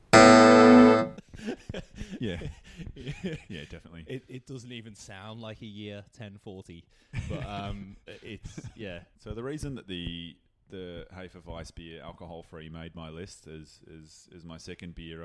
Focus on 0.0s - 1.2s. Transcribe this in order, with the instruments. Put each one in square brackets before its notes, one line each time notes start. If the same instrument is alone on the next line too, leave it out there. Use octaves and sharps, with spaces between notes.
[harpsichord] A2 [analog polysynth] B3 A4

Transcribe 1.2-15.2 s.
yeah, yeah, definitely. It, it doesn't even sound like a year 1040, but um, it's yeah. So the reason that the the Hefeweiss beer, alcohol free, made my list as, as as my second beer.